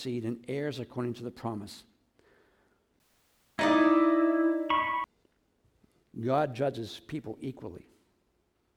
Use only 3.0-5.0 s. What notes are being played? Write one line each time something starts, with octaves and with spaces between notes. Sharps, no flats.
D#4 E4 D5 D#6
B5 C#6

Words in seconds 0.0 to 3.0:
seed and heirs according to the promise."